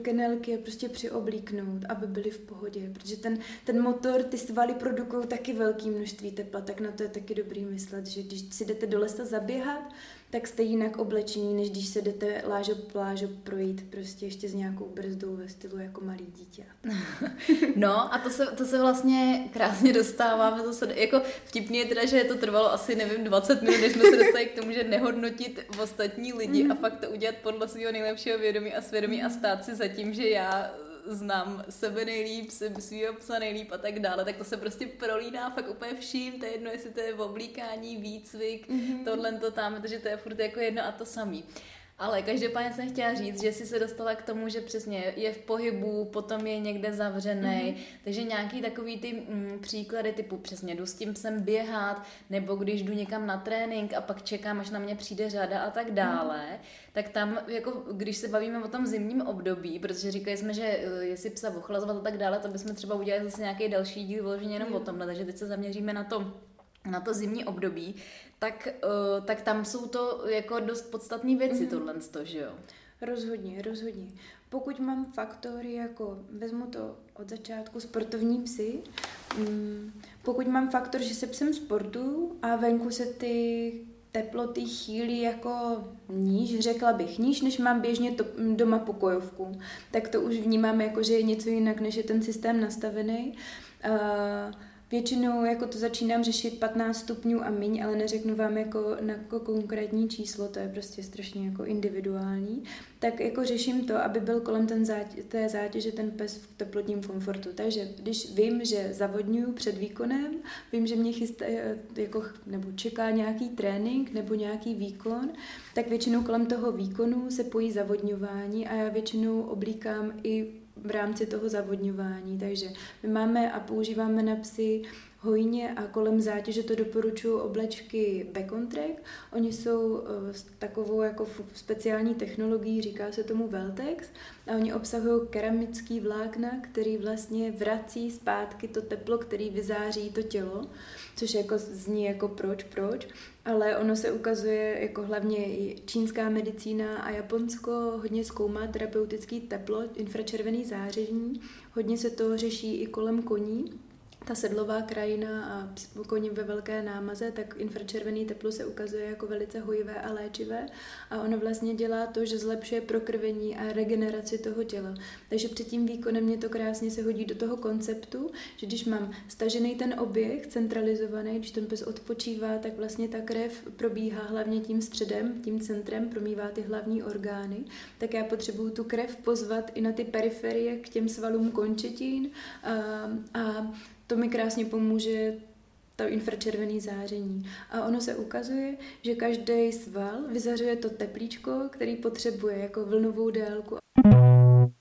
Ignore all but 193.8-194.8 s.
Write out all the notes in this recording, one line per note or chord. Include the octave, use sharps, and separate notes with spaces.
C4
G#3
B2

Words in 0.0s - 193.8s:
kenelky prostě přioblíknout, aby byli v pohodě, protože ten, ten motor, ty svaly produkují taky velké množství tepla, tak na to je taky dobrý myslet, že když si jdete do lesa zaběhat, tak jste jinak oblečení, než když se jdete lážo plážo projít prostě ještě s nějakou brzdou ve stylu jako malý dítě. No a to se, to se vlastně krásně dostáváme zase, jako vtipně je teda, že to trvalo asi, nevím, 20 minut, než jsme se dostali k tomu, že nehodnotit ostatní lidi mm. a fakt to udělat podle svého nejlepšího vědomí a svědomí a stát si za tím, že já znám sebe nejlíp, svýho psa nejlíp a tak dále, tak to se prostě prolíná fakt úplně vším, to je jedno, jestli to je v oblíkání, výcvik, mm-hmm. tohle to tam, protože to je furt jako jedno a to samý. Ale každopádně jsem chtěla říct, že jsi se dostala k tomu, že přesně je v pohybu, potom je někde zavřený, mm-hmm. takže nějaký takový ty mm, příklady typu přesně jdu s tím psem běhat, nebo když jdu někam na trénink a pak čekám, až na mě přijde řada a tak dále, mm-hmm. tak tam, jako když se bavíme o tom zimním období, protože říkali jsme, že eh, jestli psa ochlazovat a tak dále, to bychom třeba udělali zase nějaký další díl vyloženě jenom mm-hmm. o tomhle, takže teď se zaměříme na to, na to zimní období, tak, uh, tak tam jsou to jako dost podstatné věci, mm-hmm. tohle, že jo? Rozhodně, rozhodně. Pokud mám faktory, jako vezmu to od začátku, sportovní psy, um, pokud mám faktor, že se psem sportu a venku se ty teploty chýlí jako níž, řekla bych, níž, než mám běžně to, doma pokojovku, tak to už vnímám jako, že je něco jinak, než je ten systém nastavený. Uh, Většinou jako to začínám řešit 15 stupňů a míň, ale neřeknu vám jako na jako konkrétní číslo, to je prostě strašně jako individuální. Tak jako řeším to, aby byl kolem ten zátě, té zátěže ten pes v teplotním komfortu. Takže když vím, že zavodňuju před výkonem, vím, že mě chystá, jako, nebo čeká nějaký trénink nebo nějaký výkon, tak většinou kolem toho výkonu se pojí zavodňování a já většinou oblíkám i v rámci toho zavodňování. Takže my máme a používáme na psy hojně a kolem zátěže to doporučuji oblečky Backon-Track. Oni jsou uh, s takovou jako speciální technologií, říká se tomu Veltex. A oni obsahují keramický vlákna, který vlastně vrací zpátky to teplo, který vyzáří to tělo, což jako zní jako proč, proč, ale ono se ukazuje jako hlavně i čínská medicína a Japonsko hodně zkoumá terapeutický teplo, infračervený záření, hodně se to řeší i kolem koní, ta sedlová krajina a koně ve velké námaze, tak infračervený teplo se ukazuje jako velice hojivé a léčivé a ono vlastně dělá to, že zlepšuje prokrvení a regeneraci toho těla. Takže před tím výkonem mě to krásně se hodí do toho konceptu, že když mám stažený ten oběh, centralizovaný, když ten pes odpočívá, tak vlastně ta krev probíhá hlavně tím středem, tím centrem, promývá ty hlavní orgány, tak já potřebuju tu krev pozvat i na ty periferie k těm svalům končetin a, a to mi krásně pomůže to infračervený záření. A ono se ukazuje, že každý sval vyzařuje to teplíčko, který potřebuje, jako vlnovou délku